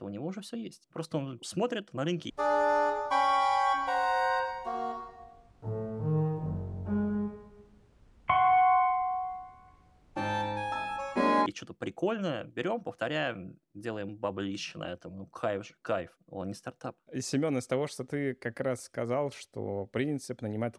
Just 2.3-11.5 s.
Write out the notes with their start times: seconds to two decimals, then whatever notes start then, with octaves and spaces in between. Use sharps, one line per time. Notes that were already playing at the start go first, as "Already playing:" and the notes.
2.38 D4 G#4 D5
3.11 C#4 G5 B5 C#6
3.87 C5 F#5 A#5
4.66 A#3 F#4
5.62 A2
6.03 D#3
6.43 F#1
6.86 G#3
8.29 F#5 C6 C#6
10.16 G#2 G5 A5
10.56 G#5
10.72 A5 E6
10.98 C#5
11.16 F#3 G#3 A#3 C#4 D4 G#5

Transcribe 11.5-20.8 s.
есть что-то прикольное, берем, повторяем, делаем баблище на этом. Ну, кайф же, кайф. Он не стартап. Семен, из того, что ты как раз сказал, что принцип нанимать